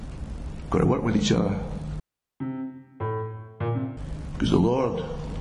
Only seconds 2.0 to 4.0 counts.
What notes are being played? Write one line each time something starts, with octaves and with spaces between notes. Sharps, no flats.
C3
A2
A#2
C3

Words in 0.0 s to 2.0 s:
got to work with each other